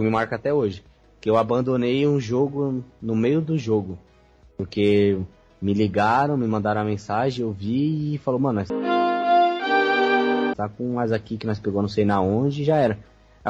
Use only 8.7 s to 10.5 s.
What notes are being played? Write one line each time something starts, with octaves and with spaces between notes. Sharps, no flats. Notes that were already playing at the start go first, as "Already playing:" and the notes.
Already playing: D#3 G#3 C4
F4 F5
F4 F5
D#3 B3 D4 G4 G5